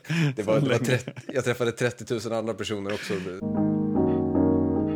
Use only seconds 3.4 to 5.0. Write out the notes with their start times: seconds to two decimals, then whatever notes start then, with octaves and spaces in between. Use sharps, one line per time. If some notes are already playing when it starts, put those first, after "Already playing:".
Already playing: G#2 D#3 A#3
3.55 G#2 D#3 A#3
3.95 F#2 D#3 A#3 C#4 F#4
4.35 F#2 D#3 A#3 C#4 F#4
4.76 D#3 G#3